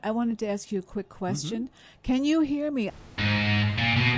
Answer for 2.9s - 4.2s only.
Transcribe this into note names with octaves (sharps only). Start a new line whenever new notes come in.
G#2
A#2
B2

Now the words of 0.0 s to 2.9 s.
I wanted to ask you a quick question. Mm-hmm. Can you hear me?